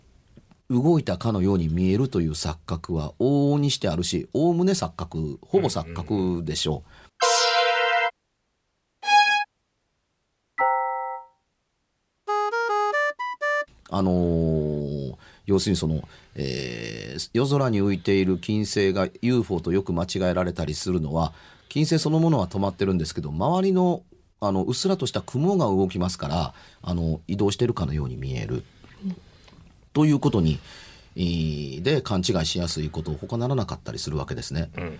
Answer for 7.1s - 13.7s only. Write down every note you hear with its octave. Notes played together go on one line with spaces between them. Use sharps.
A#4 B4 F5 C6 E6 G6
G#5
C5 G5 A#5 E6 B6
G#4
A#4
G#4
D5
B5
D5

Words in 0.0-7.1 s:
動いたかのように見えるという錯覚は往々にしてあるし、おおむね錯覚、ほぼ錯覚でしょう。